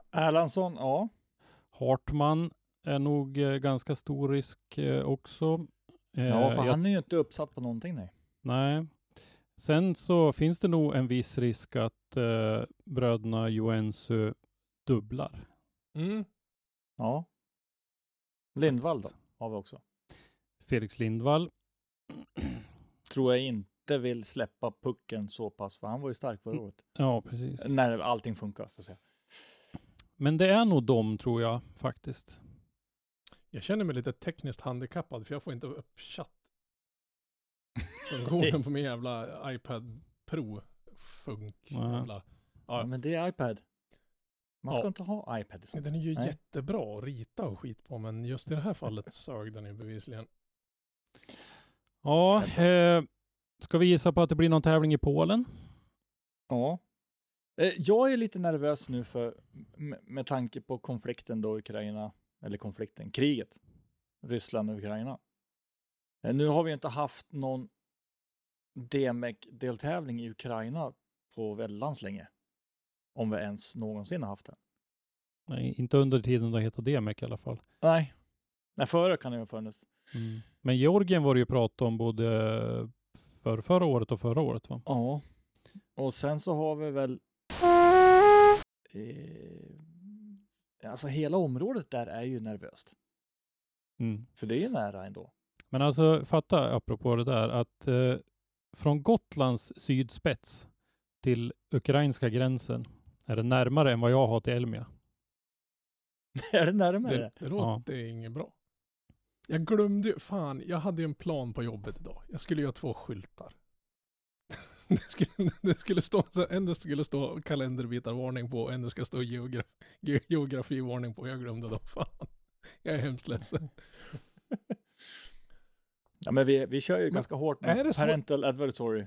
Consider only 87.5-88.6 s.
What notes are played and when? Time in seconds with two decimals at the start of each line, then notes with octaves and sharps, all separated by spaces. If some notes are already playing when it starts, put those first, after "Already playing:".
87.62 F4
87.91 F#4
88.21 G#4